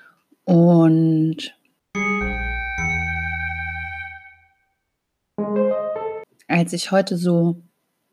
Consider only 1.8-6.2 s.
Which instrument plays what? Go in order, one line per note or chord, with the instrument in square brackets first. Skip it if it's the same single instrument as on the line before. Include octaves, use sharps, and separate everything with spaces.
[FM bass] G3 [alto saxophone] G#4 [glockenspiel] C#7
[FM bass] A#1 [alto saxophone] G5
[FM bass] E2 [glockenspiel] C#7
[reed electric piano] G#3
C5
D#5
A4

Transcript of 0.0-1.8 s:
Und